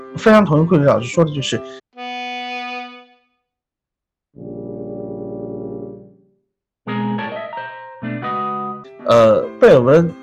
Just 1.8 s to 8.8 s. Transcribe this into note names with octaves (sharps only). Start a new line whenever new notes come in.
B3
A#1 C#3 G3
B2 G#3 C4 G#4 A#4
A2 G3 A#4 C#5 A5
D#5 E5
C5 A#5
B2 A3 D4
C#2 F#4 B4 D#5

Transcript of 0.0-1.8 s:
非常同意桂林老师说的，就是，